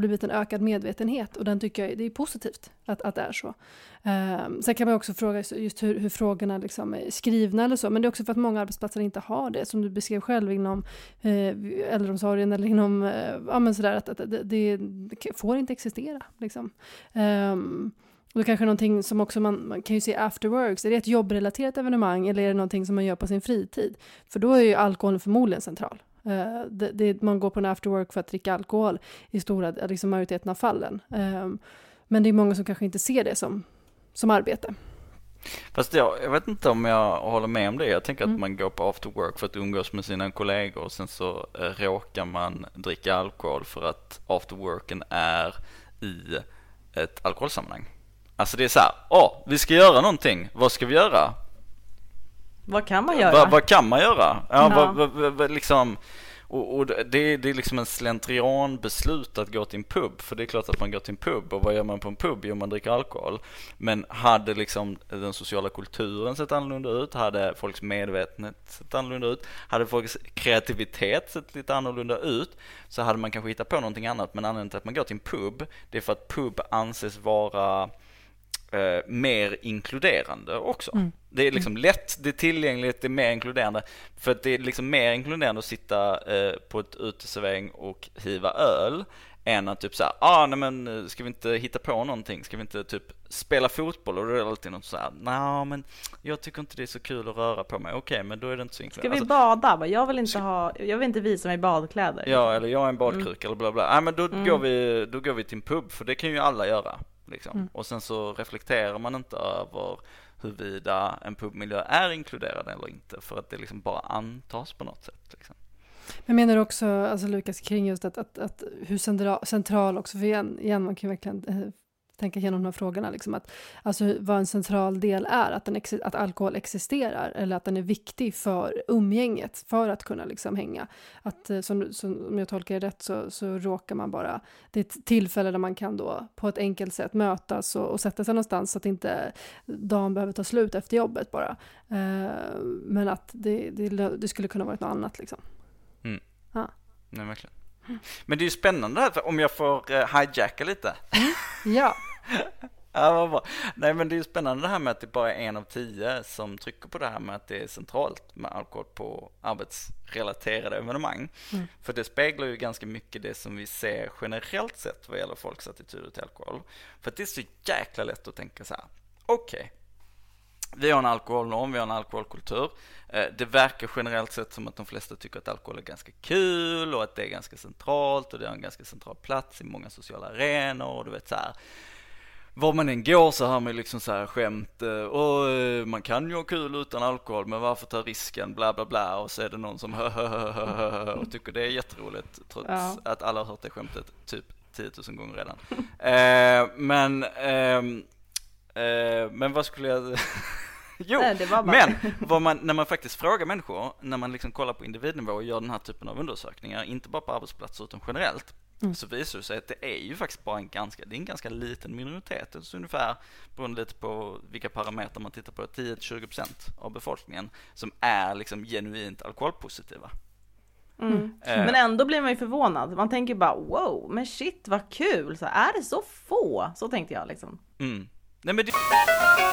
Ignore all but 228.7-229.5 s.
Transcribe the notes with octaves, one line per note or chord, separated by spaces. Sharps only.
D#5 C#6
D5 G5 G#5 A#5
E5 F#6
F4 D#5 F6
F#4 C#5 F5 D#6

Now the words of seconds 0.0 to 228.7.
blivit en ökad medvetenhet och den tycker jag det är positivt att, att det är så. Um, sen kan man också fråga just hur, hur frågorna liksom är skrivna eller så, men det är också för att många arbetsplatser inte har det, som du beskrev själv inom eh, äldreomsorgen eller inom, eh, ja men sådär, att, att det, det, det, får inte existera liksom. Um, och det kanske är någonting som också man, man kan ju se afterworks, är det ett jobbrelaterat evenemang eller är det någonting som man gör på sin fritid? För då är ju alkoholen förmodligen central. Uh, det, det, man går på en afterwork för att dricka alkohol i stora, liksom majoriteten av fallen. Um, men det är många som kanske inte ser det som, som arbete. Fast jag, jag vet inte om jag håller med om det. Jag tänker mm. att man går på after work för att umgås med sina kollegor och sen så eh, råkar man dricka alkohol för att after worken är i ett alkoholsammanhang. Alltså det är så här, åh, vi ska göra någonting, vad ska vi göra? Vad kan man göra? Va, vad kan man göra? Ja, ja. Va, va, va, liksom och, och det, det, är liksom en slentrianbeslut att gå till en pub, för det är klart att man går till en pub och vad gör man på en pub? Jo, man dricker alkohol. Men hade liksom den sociala kulturen sett annorlunda ut? Hade folks medvetenhet sett annorlunda ut? Hade folks kreativitet sett lite annorlunda ut? Så hade man kanske hittat på någonting annat, men anledningen till att man går till en pub, det är för att pub anses vara eh, mer inkluderande också. Mm. Det är liksom lätt, det är tillgängligt, det är mer inkluderande. För att det är liksom mer inkluderande att sitta eh, på ett uteservering och hiva öl än att typ såhär, ah nej men eh, ska vi inte hitta på någonting? Ska vi inte typ spela fotboll? Och då är det alltid något såhär, nej men jag tycker inte det är så kul att röra på mig. Okej, okay, men då är det inte så inkluderande. Ska vi alltså, bada? Jag vill inte ha, jag vill inte visa mig badkläder. Ja, eller jag är en badkruka mm. eller bla bla. Nej men då, mm. går vi, då går vi till en pub, för det kan ju alla göra. Liksom. Mm. Och sen så reflekterar man inte över huruvida en pubmiljö är inkluderad eller inte för att det liksom bara antas på något sätt. Liksom. Jag menar också, alltså Lukas, kring just att, att, att hur central, central också, för igen, igen man kan ju verkligen eh, tänka igenom de här frågorna, liksom att, alltså vad en central del är, att, den, att alkohol existerar eller att den är viktig för umgänget, för att kunna liksom hänga. Att eh, som, som, om jag tolkar det rätt så, så råkar man bara, det är ett tillfälle där man kan då på ett enkelt sätt mötas och, och sätta sig någonstans så att inte dagen behöver ta slut efter jobbet bara. Eh, men att det, det, det, skulle kunna vara något annat liksom. Mm. Ja. Nej, verkligen. Men det är ju spännande här, om jag får uh, hijacka lite. ja. Ja, vad bra. Nej, men det är ju spännande det här med att det bara är en av tio som trycker på det här med att det är centralt med alkohol på arbetsrelaterade evenemang. Mm. För det speglar ju ganska mycket det som vi ser generellt sett vad gäller folks attityder till alkohol. För det är så jäkla lätt att tänka så här, okej, okay, vi har en alkoholnorm, vi har en alkoholkultur. Eh, det verkar generellt sett som att de flesta tycker att alkohol är ganska kul och att det är ganska centralt och det har en ganska central plats i många sociala arenor och du vet så här. Var man än går så hör man liksom så här skämt och eh, man kan ju ha kul utan alkohol men varför ta risken bla bla bla och så är det någon som och tycker det är jätteroligt trots ja. att alla har hört det skämtet typ 10 000 gånger redan. eh, men eh, Eh, men vad skulle jag... jo, Nej, men man, när man faktiskt frågar människor, när man liksom kollar på individnivå och gör den här typen av undersökningar, inte bara på arbetsplatser utan generellt, mm. så visar det sig att det är ju faktiskt bara en ganska, det är en ganska liten minoritet, så ungefär beroende lite på vilka parametrar man tittar på, 10-20% av befolkningen som är liksom genuint alkoholpositiva. Mm. mm. Men ändå blir man ju förvånad. Man tänker bara wow, men shit vad kul, så är det så få? Så tänkte jag liksom. Mm. Nej men det